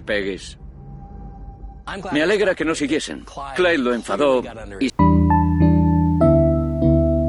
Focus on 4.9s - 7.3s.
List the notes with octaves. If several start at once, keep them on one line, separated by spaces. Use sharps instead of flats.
E2 E3 G3 D4 B5
A5
E2 E3 G3 D4
D2 D3 B3 E4 E5
D2 D3 B3 E4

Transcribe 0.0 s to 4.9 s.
pegues. Me alegra que no siguiesen. Clyde lo enfadó y